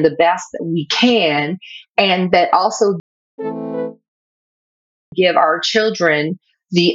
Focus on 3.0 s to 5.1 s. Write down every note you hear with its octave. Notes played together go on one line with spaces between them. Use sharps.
E3 A3 C4 A4
B4